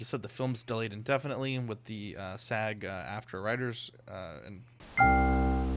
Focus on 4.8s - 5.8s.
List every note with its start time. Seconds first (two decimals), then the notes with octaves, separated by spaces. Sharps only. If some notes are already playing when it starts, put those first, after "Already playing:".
4.97 C2 G5 F6 C7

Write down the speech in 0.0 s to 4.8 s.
said, the film's delayed indefinitely with the uh, SAG uh, after writers uh, and